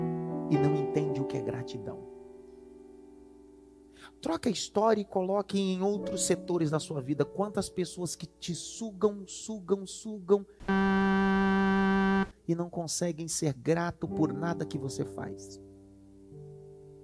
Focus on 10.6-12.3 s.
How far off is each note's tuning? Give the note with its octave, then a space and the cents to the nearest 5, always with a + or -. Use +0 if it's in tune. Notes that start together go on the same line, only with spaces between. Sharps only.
G3 -20